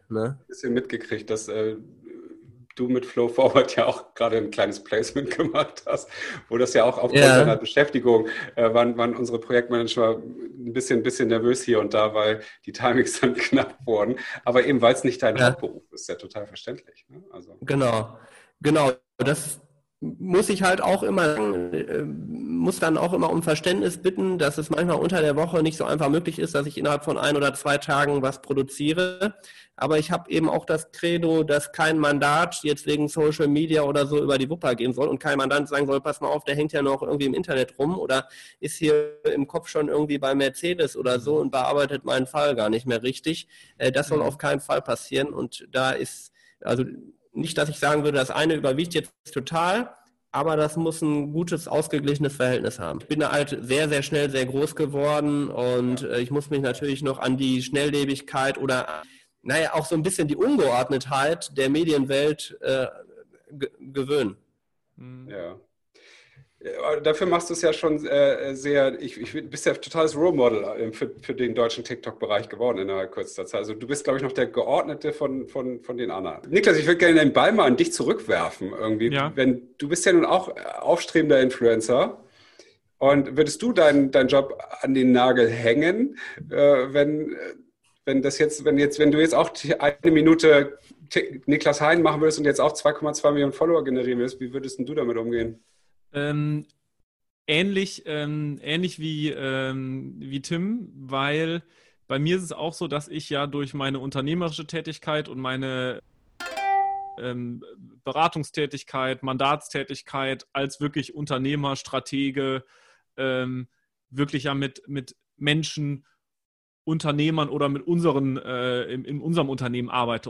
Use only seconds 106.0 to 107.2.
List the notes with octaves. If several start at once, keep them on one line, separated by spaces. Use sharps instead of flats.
F4
C5
E4
G4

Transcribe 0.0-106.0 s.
Ne? Bisschen mitgekriegt, dass äh, du mit Flow Forward ja auch gerade ein kleines Placement gemacht hast, wo das ja auch aufgrund ja. deiner Beschäftigung äh, waren, waren unsere Projektmanager ein bisschen, ein bisschen nervös hier und da, weil die Timings dann knapp wurden. Aber eben, weil es nicht dein ja. Hauptberuf ist, ist ja total verständlich. Ne? Also. Genau, genau. Das, muss ich halt auch immer, äh, muss dann auch immer um Verständnis bitten, dass es manchmal unter der Woche nicht so einfach möglich ist, dass ich innerhalb von ein oder zwei Tagen was produziere. Aber ich habe eben auch das Credo, dass kein Mandat jetzt wegen Social Media oder so über die Wupper gehen soll und kein Mandant sagen soll, pass mal auf, der hängt ja noch irgendwie im Internet rum oder ist hier im Kopf schon irgendwie bei Mercedes oder so und bearbeitet meinen Fall gar nicht mehr richtig. Äh, das soll mhm. auf keinen Fall passieren und da ist, also nicht, dass ich sagen würde, das eine überwiegt jetzt total, aber das muss ein gutes, ausgeglichenes Verhältnis haben. Ich bin da halt sehr, sehr schnell sehr groß geworden und äh, ich muss mich natürlich noch an die Schnelllebigkeit oder, naja, auch so ein bisschen die Ungeordnetheit der Medienwelt äh, gewöhnen. Ja. Dafür machst du es ja schon äh, sehr, ich, ich bist ja totales Role Model äh, für, für den deutschen TikTok-Bereich geworden in einer kurzen Zeit. Also du bist, glaube ich, noch der Geordnete von, von, von den anderen. Niklas, ich würde gerne den Ball mal an dich zurückwerfen. Irgendwie. Ja. Wenn, du bist ja nun auch aufstrebender Influencer. Und würdest du deinen dein Job an den Nagel hängen, äh, wenn, wenn das jetzt, wenn jetzt, wenn du jetzt auch eine Minute Niklas Hein machen würdest und jetzt auch 2,2 Millionen Follower generieren würdest, wie würdest du damit umgehen? Ähm, ähnlich, ähm, ähnlich wie, ähm, wie Tim, weil bei mir ist es auch so, dass ich ja durch meine unternehmerische Tätigkeit und meine